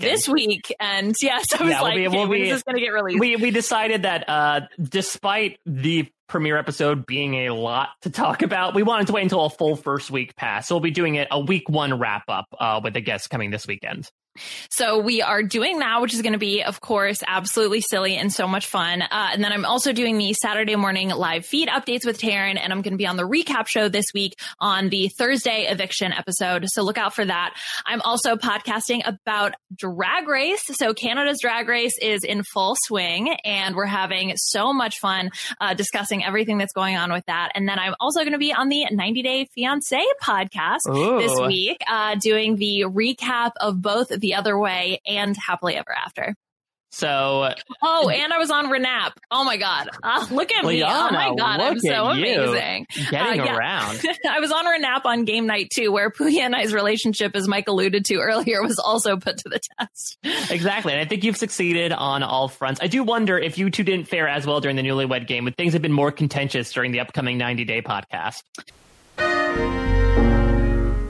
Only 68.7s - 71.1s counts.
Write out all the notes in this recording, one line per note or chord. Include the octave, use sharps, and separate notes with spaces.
D4 F4 D#5 F#6
F#1 C4 A#4
F#1
A#2 C#4 C#5
G#3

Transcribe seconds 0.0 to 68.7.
This week, and yes, I was yeah, like, we'll be, we'll be, this is going to get released? We we decided that uh, despite the premiere episode being a lot to talk about, we wanted to wait until a full first week pass. So we'll be doing it a week one wrap up uh, with the guests coming this weekend. So we are doing that, which is going to be, of course, absolutely silly and so much fun. Uh, and then I'm also doing the Saturday morning live feed updates with Taryn, and I'm going to be on the recap show this week on the Thursday eviction episode. So look out for that. I'm also podcasting about Drag Race. So Canada's Drag Race is in full swing, and we're having so much fun uh, discussing everything that's going on with that. And then I'm also going to be on the 90 Day Fiance podcast Ooh. this week, uh, doing the recap of both the other way and happily ever after. So, oh, and I was on Renap. Oh my god, uh, look at me! oh my god, I'm so amazing. Getting uh, yeah. around. I was on Renap on game night too, where Puya and I's relationship, as Mike alluded to earlier, was also put to the test. Exactly, and I think you've succeeded on all fronts. I do wonder if you two didn't fare as well during the Newlywed Game, would things have been more contentious during the upcoming 90 day podcast?